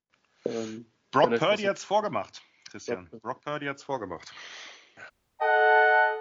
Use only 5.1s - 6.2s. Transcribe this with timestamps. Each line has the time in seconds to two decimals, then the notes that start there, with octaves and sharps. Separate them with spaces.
5.40 A4 D#5 F#5 A5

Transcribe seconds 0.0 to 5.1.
Ähm, Brock Purdy hat's vorgemacht, Christian. Ja. Brock Purdy hat's vorgemacht.